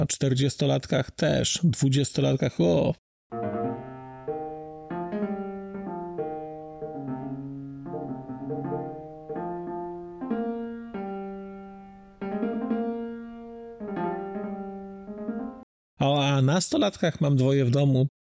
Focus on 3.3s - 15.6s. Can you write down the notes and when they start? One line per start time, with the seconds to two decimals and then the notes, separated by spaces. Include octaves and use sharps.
3.32 A#2
3.43 G#2
3.53 A#2
3.64 C3
4.28 D#3
4.90 F3
5.12 G#3
5.22 G3
5.74 G3
5.86 F3
6.18 D#3
6.81 D#3
6.94 C#3
7.08 C3
7.21 C#3
7.86 F3
7.93 D#3
8.01 C#3
8.08 C3
8.29 C3
8.40 C#3
8.50 D#3
8.56 C#3
8.64 F3
8.72 D#3
9.29 D#3
9.36 F3
9.67 F3
10.21 C4
10.30 A#3
10.94 G3
12.21 G3
12.31 G#3
12.42 A#3
12.53 A#3
12.61 C4
12.70 A#3
13.80 G#3
13.88 G3
13.96 F3
14.04 G3
14.35 G#3
14.43 G3
15.07 G#3
15.18 G#3
15.28 A#3
15.39 C4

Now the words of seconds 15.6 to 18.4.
A na 100-latkach mam dwoje w domu.